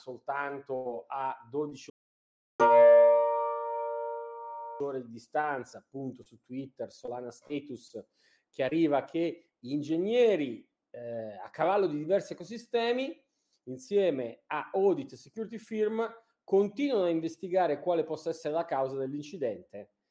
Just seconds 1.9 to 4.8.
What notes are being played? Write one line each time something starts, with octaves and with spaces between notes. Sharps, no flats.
A#4 D5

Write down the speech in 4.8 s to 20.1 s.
ore di distanza, appunto su Twitter, Solana Status che gli ingegneri eh, a cavallo di diversi ecosistemi, insieme a audit security firm, continuano a investigare quale possa essere la causa dell'incidente